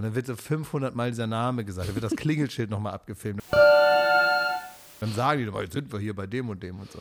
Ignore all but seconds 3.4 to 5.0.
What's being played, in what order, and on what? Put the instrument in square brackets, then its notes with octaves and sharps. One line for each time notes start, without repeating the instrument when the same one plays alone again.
[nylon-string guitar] D5 [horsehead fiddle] F#5 A5 [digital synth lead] F6